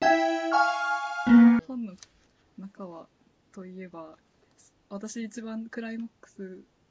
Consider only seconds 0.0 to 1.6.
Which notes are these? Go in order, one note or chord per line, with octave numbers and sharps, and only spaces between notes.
E4 E5 G5 G#6
F5 G#5 C#6 F6
A#3 B3